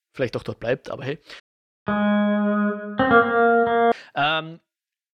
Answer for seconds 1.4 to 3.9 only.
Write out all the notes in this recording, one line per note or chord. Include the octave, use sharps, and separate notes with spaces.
G#3
C4
A#3
A#3
A#3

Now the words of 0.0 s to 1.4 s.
vielleicht auch dort bleibt, aber hey.